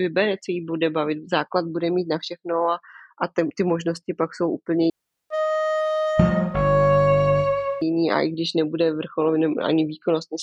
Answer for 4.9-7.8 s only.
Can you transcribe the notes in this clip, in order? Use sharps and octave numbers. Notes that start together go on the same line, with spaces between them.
D#5
F3 G3 A3
G1 C#5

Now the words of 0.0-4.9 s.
vybere, co jí bude bavit. Základ bude mít na všechno a, a ty, ty možnosti pak jsou úplně